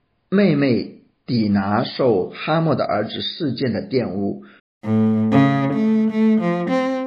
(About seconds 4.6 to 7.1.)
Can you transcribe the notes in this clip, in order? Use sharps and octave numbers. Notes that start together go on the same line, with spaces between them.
A2
C#3
A3
A3
F3
C4